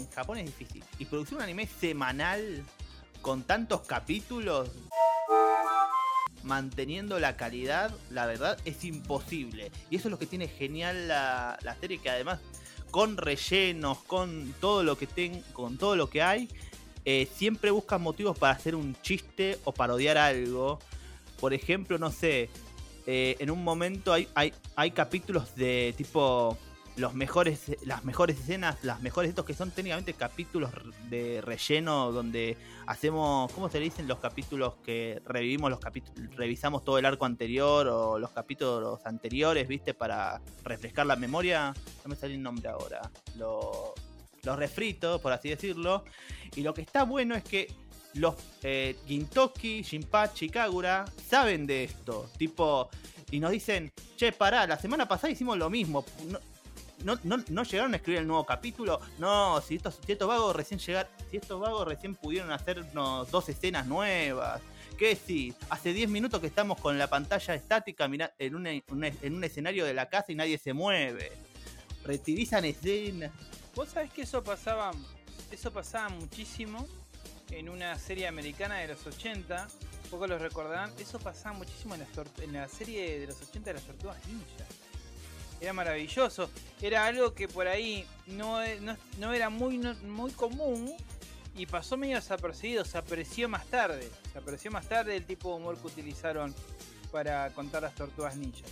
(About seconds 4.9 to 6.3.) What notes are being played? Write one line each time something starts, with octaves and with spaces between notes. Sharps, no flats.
E5 A#5
E4 A4 G5 D#6
G5 D6 E6
C6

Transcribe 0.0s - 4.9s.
en Japón es difícil. Y producir un anime semanal con tantos capítulos,